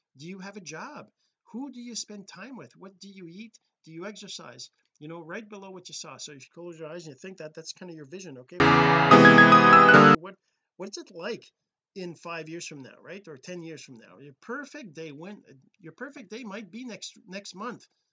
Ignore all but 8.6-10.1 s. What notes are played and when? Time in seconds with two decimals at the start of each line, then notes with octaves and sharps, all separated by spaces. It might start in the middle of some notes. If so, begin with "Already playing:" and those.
Already playing: E2 C#3 E3 D6
9.11 C3 E3 G#3 B3 D#6
9.25 G#6
9.38 G#6
9.52 D#6
9.73 E6
9.89 F#6
9.94 D3 G3 A#3 F6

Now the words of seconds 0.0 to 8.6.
Do you have a job? Who do you spend time with? What do you eat? Do you exercise you know right below what you saw. So you close your eyes and you think that that's kind of your vision okay?